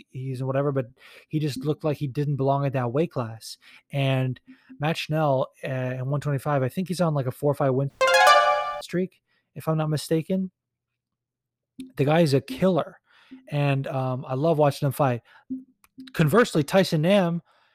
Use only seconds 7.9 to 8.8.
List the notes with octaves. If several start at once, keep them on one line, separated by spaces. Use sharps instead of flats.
C5
F5
G#5
F#5
D5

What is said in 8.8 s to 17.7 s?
streak, if I'm not mistaken. The guy is a killer. And um, I love watching him fight. Conversely, Tyson Nam